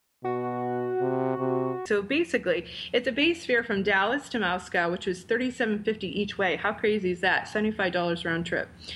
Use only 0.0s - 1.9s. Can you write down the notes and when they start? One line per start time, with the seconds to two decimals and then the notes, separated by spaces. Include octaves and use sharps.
0.24 B2 F#4
1.00 C3
1.38 C3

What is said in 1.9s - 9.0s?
So basically, it's a base fare from Dallas to Moscow, which was $37.50 each way. How crazy is that? $75 round trip.